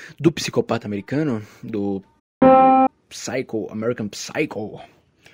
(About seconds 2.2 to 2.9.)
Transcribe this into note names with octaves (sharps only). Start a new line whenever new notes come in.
C4